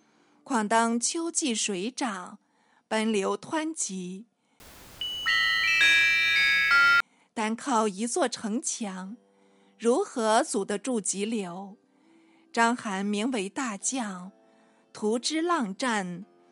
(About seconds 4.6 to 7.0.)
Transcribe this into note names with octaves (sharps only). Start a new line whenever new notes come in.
F#7
E6 A#6 B6 F7 G7
D7 E7
G#6 A#6 D7 D#7 F#7
C#7
F6 B6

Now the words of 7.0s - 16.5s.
单靠一座城墙，如何阻得住急流？张邯名为大将，图之浪战，